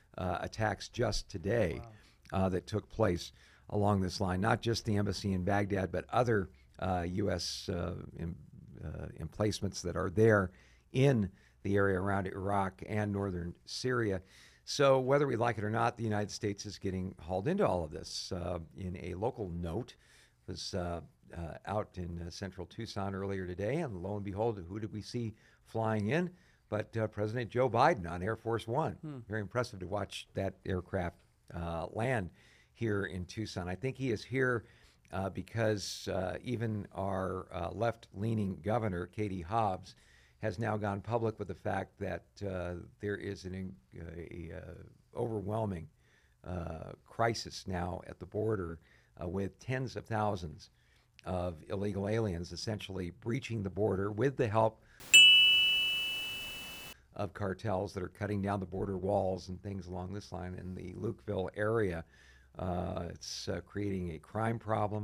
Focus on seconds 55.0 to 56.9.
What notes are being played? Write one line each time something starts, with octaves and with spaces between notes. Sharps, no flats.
E7 F#7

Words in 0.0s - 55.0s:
uh, attacks just today uh, that took place along this line, not just the embassy in Baghdad, but other uh, U.S. Uh, em- uh, emplacements that are there in the area around Iraq and northern Syria. So, whether we like it or not, the United States is getting hauled into all of this. Uh, in a local note, was uh, out in uh, central Tucson earlier today, and lo and behold, who did we see flying in? But uh, President Joe Biden on Air Force One. Very impressive to watch that aircraft uh, land here in Tucson. I think he is here uh, because uh, even our uh, left leaning governor, Katie Hobbs, has now gone public with the fact that uh, there is an a, uh, overwhelming uh, crisis now at the border uh, with tens of thousands of illegal aliens essentially breaching the border with the help